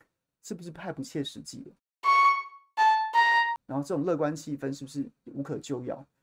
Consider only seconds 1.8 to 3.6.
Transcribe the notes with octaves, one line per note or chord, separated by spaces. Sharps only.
C#6
A5
A#5